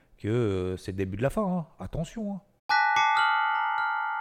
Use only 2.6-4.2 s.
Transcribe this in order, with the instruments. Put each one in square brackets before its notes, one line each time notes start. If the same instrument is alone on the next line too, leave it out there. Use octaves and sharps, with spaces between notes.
[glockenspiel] G#5 A5 D6 F#6 A#6 B6
A5 D6 C7 C#7
D#6 F6 F#7
A#5
F6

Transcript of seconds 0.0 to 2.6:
que euh, c'est le début de la fin. Hein. Attention, hein.